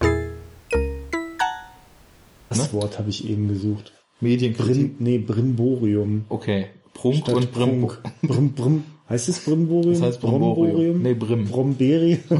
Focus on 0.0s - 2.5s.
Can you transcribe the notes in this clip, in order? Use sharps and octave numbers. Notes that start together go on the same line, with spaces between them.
E2 A#2 E4 G#4 A6 C7
C#2 A#4 D#7
E4 B6
F#5 A5 A#5 F#6 G#6